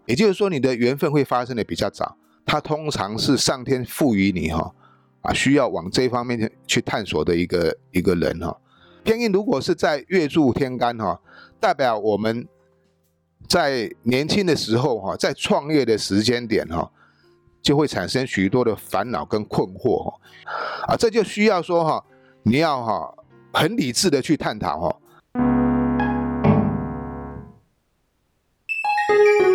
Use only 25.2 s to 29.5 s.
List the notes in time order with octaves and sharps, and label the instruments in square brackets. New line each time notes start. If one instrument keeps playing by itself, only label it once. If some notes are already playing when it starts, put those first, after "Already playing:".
[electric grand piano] C#2 B3
[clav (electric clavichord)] G#5
G#1 G3 A3
[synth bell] E7
G#5
A#6
G#4
D7
F#4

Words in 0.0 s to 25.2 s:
也就是说，你的缘分会发生的比较早，他通常是上天赋予你哈啊，需要往这方面去探索的一个一个人哈。偏印如果是在月柱天干哈，代表我们在年轻的时候哈，在创业的时间点哈。就会产生许多的烦恼跟困惑哈，啊，这就需要说哈，你要哈很理智的去探讨哈，